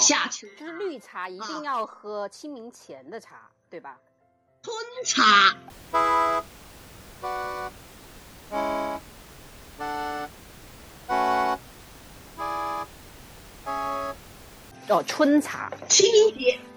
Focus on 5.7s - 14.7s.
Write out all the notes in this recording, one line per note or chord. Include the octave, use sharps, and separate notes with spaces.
E4 G#4 B4 E5
F#4 B4 D5 F#5
G#3 C#4 E4
D4 A4 D5 F#5
A3 C#4 F#4 B4 F#5
E4 G#4 D5 G#5
C#4 G#4 C#5 E5 G#5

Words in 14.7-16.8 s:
哦，春茶。清明节。